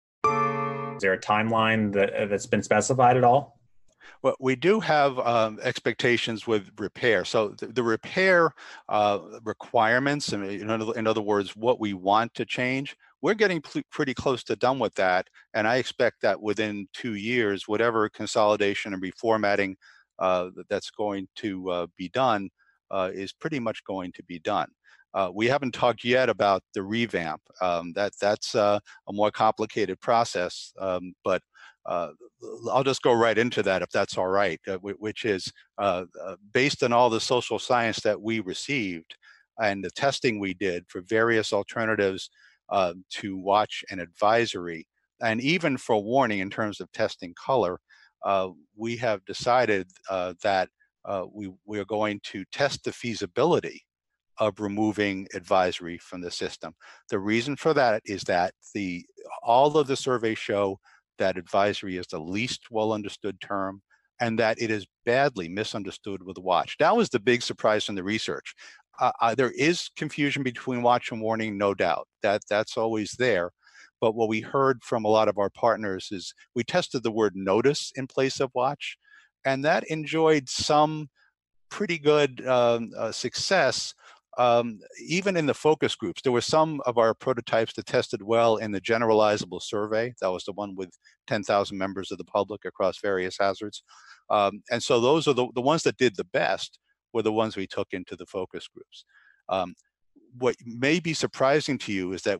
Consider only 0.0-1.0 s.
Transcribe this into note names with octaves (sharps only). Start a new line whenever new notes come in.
C#3 A#3 A4 D6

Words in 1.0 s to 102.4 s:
there a timeline that, uh, that's been specified at all? Well, we do have um, expectations with repair. So the, the repair uh, requirements, in other, in other words, what we want to change, we're getting pl- pretty close to done with that. And I expect that within two years, whatever consolidation and reformatting uh, that's going to uh, be done uh, is pretty much going to be done. Uh, we haven't talked yet about the revamp. Um, that that's uh, a more complicated process, um, but uh, I'll just go right into that if that's all right. which is based on all the social science that we received and the testing we did for various alternatives uh, to watch an advisory. And even for warning in terms of testing color, uh, we have decided uh, that uh, we, we are going to test the feasibility of removing advisory from the system. The reason for that is that the all of the surveys show that advisory is the least well understood term and that it is badly misunderstood with watch. That was the big surprise from the research uh, uh, there is confusion between watch and warning, no doubt. That that's always there. But what we heard from a lot of our partners is we tested the word notice in place of watch, and that enjoyed some pretty good um, uh, success. Um, even in the focus groups, there were some of our prototypes that tested well in the generalizable survey. That was the one with 10,000 members of the public across various hazards. Um, and so those are the, the ones that did the best were the ones we took into the focus groups. Um, what may be surprising to you is that